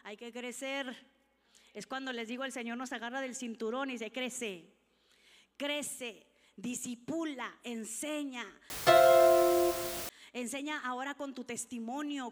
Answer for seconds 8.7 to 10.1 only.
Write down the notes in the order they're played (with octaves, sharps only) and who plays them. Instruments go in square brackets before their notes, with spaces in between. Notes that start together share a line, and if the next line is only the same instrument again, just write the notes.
[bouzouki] F4 C5 E5